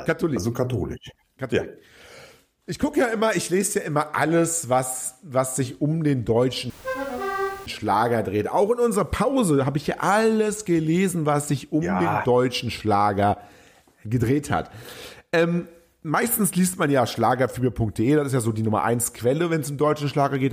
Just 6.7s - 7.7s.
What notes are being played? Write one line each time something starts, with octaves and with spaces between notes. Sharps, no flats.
C5
C#4
B3
G4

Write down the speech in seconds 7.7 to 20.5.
Schlager dreht. Auch in unserer Pause habe ich ja alles gelesen, was sich um Ja. den deutschen Schlager gedreht hat. Ähm, meistens liest man ja schlagerfieber.de, das ist ja so die Nummer eins Quelle, wenn es um deutschen Schlager geht.